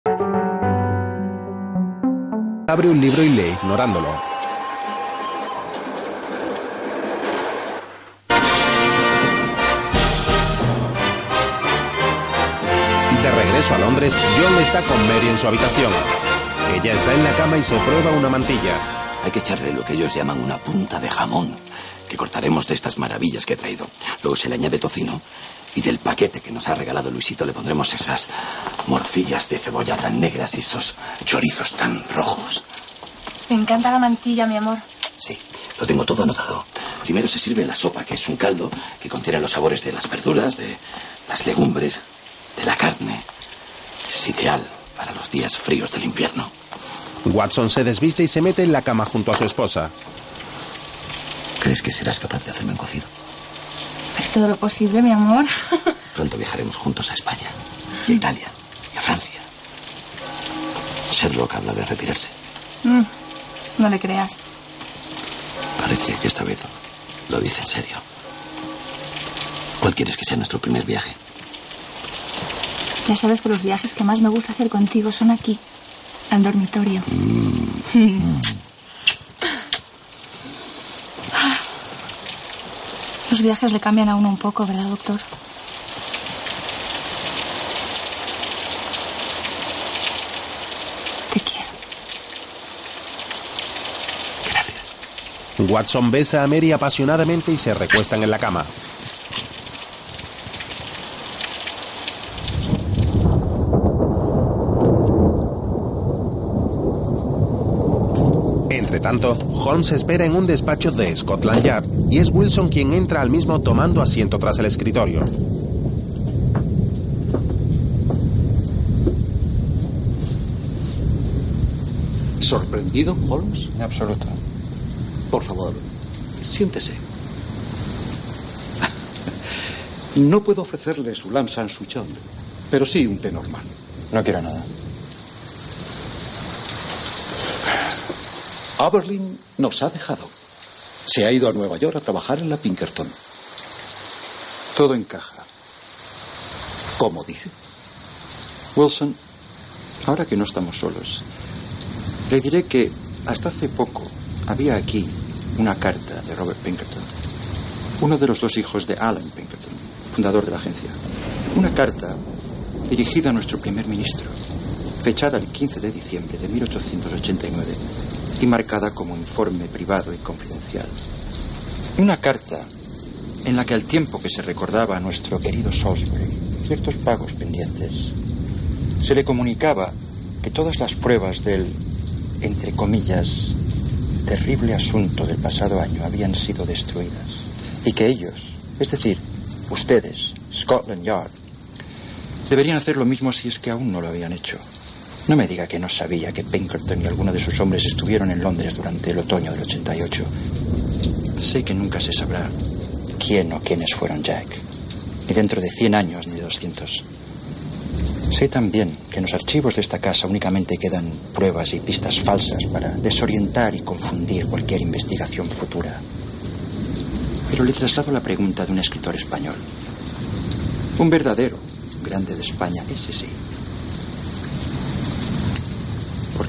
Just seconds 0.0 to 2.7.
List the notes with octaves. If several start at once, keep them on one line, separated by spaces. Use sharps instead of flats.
F#3 F#4 A4
G3 G4
F#3 F#4 A4
G2 B3 B4
G2
G3
G3
F#3
C4
A3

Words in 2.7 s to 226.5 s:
abre un libro y lee ignorándolo. Regreso a Londres, John está con Mary en su habitación. Ella está en la cama y se prueba una mantilla. Hay que echarle lo que ellos llaman una punta de jamón, que cortaremos de estas maravillas que he traído. Luego se le añade tocino y del paquete que nos ha regalado Luisito le pondremos esas morcillas de cebolla tan negras y esos chorizos tan rojos. Me encanta la mantilla, mi amor. Sí, lo tengo todo anotado. Primero se sirve la sopa, que es un caldo que contiene los sabores de las verduras, de las legumbres, de la carne. Es ideal para los días fríos del invierno. Watson se desviste y se mete en la cama junto a su esposa. ¿Crees que serás capaz de hacerme un cocido? Es todo lo posible, mi amor. Pronto viajaremos juntos a España, y a Italia, y a Francia. Sherlock habla de retirarse. Mm, no le creas. Parece que esta vez lo dice en serio. ¿Cuál quieres que sea nuestro primer viaje? Ya sabes que los viajes que más me gusta hacer contigo son aquí, al dormitorio. Los viajes le cambian a uno un poco, ¿verdad, doctor? Te quiero. Watson besa a Mary apasionadamente y se recuestan en la cama. Entre tanto, Holmes espera en un despacho de Scotland Yard y es Wilson quien entra al mismo tomando asiento tras el escritorio. ¿Sorprendido, Holmes? En absoluto. Por favor, siéntese. No puedo ofrecerle su Lam San Suchon, pero sí un té normal. No quiero nada. Aberlin nos ha dejado. Se ha ido a Nueva York a trabajar en la Pinkerton. Todo encaja. ¿Cómo dice? Wilson, ahora que no estamos solos, le diré que hasta hace poco había aquí una carta de Robert Pinkerton, uno de los dos hijos de Alan Pinkerton, fundador de la agencia. Una carta dirigida a nuestro primer ministro, fechada el 15 de diciembre de 1889 y marcada como informe privado y confidencial. Una carta en la que al tiempo que se recordaba a nuestro querido Salisbury ciertos pagos pendientes, se le comunicaba que todas las pruebas del, entre comillas, terrible asunto del pasado año habían sido destruidas y que ellos, es decir, ustedes, Scotland Yard, deberían hacer lo mismo si es que aún no lo habían hecho. No me diga que no sabía que Pinkerton y alguno de sus hombres estuvieron en Londres durante el otoño del 88. Sé que nunca se sabrá quién o quiénes fueron Jack, ni dentro de 100 años ni de 200. Sé también que en los archivos de esta casa únicamente quedan pruebas y pistas falsas para desorientar y confundir cualquier investigación futura. Pero le traslado la pregunta de un escritor español. Un verdadero grande de España, ese sí. ¿Por